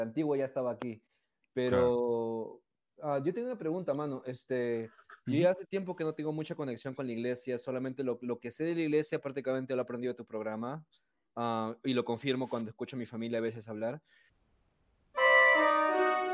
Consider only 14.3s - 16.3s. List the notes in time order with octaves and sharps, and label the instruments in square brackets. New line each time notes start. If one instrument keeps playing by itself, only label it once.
[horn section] C5 E5 B5 [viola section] D5
[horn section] D#4
[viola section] F#4